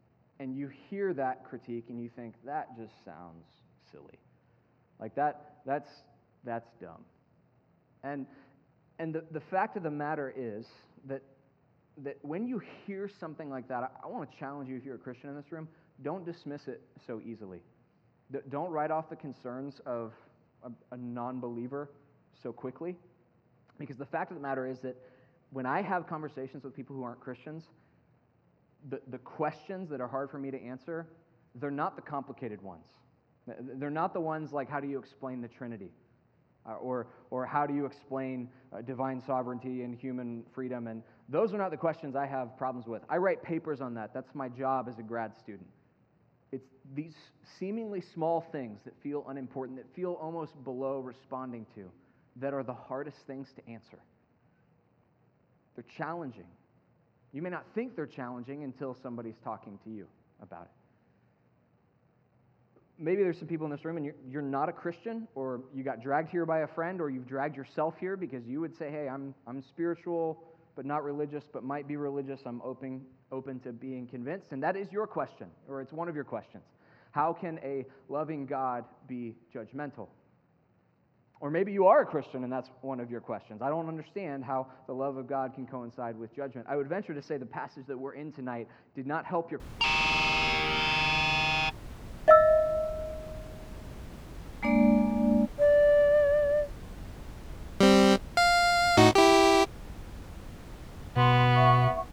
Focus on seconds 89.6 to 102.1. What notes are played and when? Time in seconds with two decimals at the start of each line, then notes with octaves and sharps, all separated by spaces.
89.81 G4 A#4
92.28 D#5 E5 E6
94.63 G#3 A#3 D4 D5
95.59 D5
97.80 G3 C4
98.37 F5
98.97 A2 D#4 F#4
99.15 E4 G4
101.16 B2 B3 C6
101.55 E5 F#5 C#6